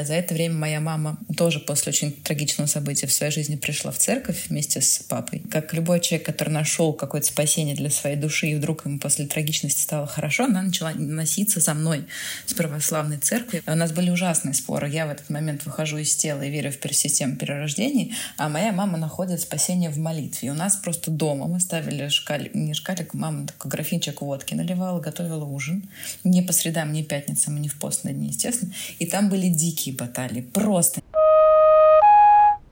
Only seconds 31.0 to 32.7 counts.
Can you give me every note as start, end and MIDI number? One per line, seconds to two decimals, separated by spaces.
31.16 32.00 75
32.02 32.52 80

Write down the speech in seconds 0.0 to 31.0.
А за это время моя мама тоже после очень трагичного события в своей жизни пришла в церковь вместе с папой. Как любой человек, который нашел какое-то спасение для своей души, и вдруг ему после трагичности стало хорошо, она начала носиться за мной с православной церкви. У нас были ужасные споры. Я в этот момент выхожу из тела и верю в систему перерождений, а моя мама находит спасение в молитве. И у нас просто просто дома. Мы ставили шкалик, не шкалик, мама такой графинчик водки наливала, готовила ужин. Не по средам, не пятницам, не в постные дни, естественно. И там были дикие баталии, просто